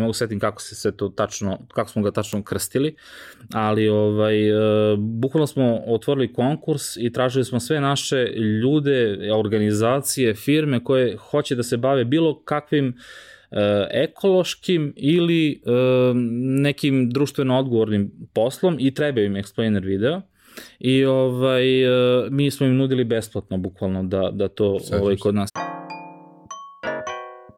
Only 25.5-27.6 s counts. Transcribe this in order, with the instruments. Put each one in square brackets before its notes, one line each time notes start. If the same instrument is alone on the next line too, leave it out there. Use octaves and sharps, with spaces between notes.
[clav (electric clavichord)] D#3 F3 C#4 [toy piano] F5 A5 C#6
[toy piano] A5
C#6
[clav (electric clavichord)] C#3 A#3 E4 [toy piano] C5 D#5
[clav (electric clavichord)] F#4 B4 G5 [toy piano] C#6